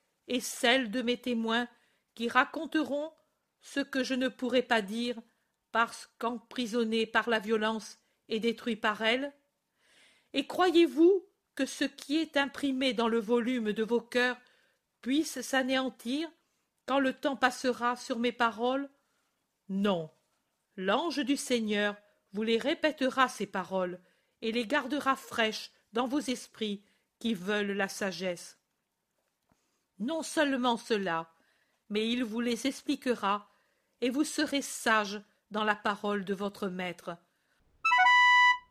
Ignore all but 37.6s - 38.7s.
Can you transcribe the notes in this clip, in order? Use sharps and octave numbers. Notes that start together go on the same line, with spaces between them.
E6
B5
F#5
B5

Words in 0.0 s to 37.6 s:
et celles de mes témoins qui raconteront ce que je ne pourrai pas dire parce qu'emprisonné par la violence et détruit par elle Et croyez-vous que ce qui est imprimé dans le volume de vos cœurs puisse s'anéantir quand le temps passera sur mes paroles? Non. L'ange du Seigneur vous les répétera ces paroles et les gardera fraîches dans vos esprits qui veulent la sagesse. Non seulement cela, mais il vous les expliquera, et vous serez sage dans la parole de votre maître.